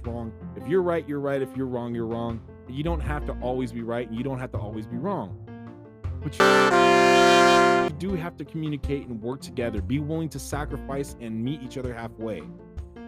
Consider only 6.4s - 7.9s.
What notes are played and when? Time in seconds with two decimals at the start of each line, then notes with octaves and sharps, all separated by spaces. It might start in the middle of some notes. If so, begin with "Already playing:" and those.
Already playing: C3 G3 D4 A4
6.71 C3 G3 F4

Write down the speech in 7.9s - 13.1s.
you do have to communicate and work together. Be willing to sacrifice and meet each other halfway.